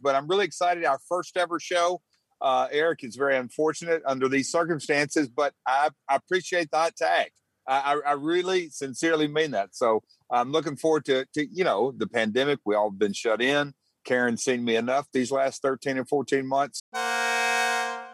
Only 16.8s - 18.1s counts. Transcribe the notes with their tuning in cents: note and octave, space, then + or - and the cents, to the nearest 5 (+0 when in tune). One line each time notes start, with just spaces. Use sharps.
A#3 +0 C5 +0 F#5 +0